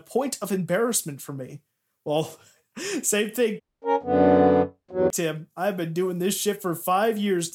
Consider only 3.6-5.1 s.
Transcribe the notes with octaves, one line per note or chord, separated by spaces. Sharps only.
C#4 A#4
F#2 D3 B3
E2 G2 F#3